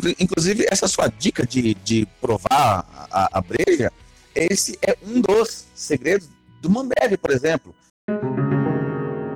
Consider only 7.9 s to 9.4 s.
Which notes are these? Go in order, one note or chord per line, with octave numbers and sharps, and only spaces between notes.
G#3
C3
C#3
C#3
D#3